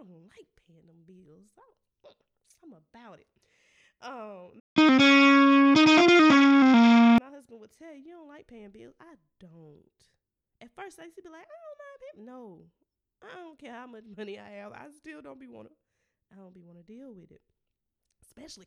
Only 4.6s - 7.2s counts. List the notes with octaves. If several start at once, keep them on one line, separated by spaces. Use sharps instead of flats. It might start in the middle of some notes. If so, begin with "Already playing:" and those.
D#4
C4
C#4
D#4
D#4
F4
F4
D#4
C#4
C4
A#3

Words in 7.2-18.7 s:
my husband would tell you, you don't like paying bills. I don't. At first, I used to be like, I don't mind paying. No, I don't care how much money I have. I still don't be want to. I don't be want to deal with it. Especially